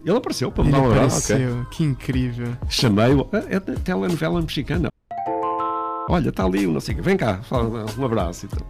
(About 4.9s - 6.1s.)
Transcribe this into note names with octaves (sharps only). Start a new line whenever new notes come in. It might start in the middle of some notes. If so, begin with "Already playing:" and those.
F5
G5
E4 A4 C5 F5 A5
A5 C6
C6 E6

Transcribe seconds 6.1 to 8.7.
Olha, está ali, não sei o quê. Vem cá, fala, um abraço.